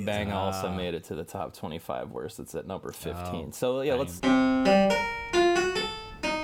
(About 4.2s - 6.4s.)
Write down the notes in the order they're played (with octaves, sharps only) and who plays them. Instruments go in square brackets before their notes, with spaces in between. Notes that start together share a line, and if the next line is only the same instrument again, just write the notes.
[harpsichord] C3
G3
A#4
F4
F#4
A4
D#4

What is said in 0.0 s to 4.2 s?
Boo Bang also Ah. made it to the top 25 worst. It's at number 15. Oh, so yeah, bang, let's.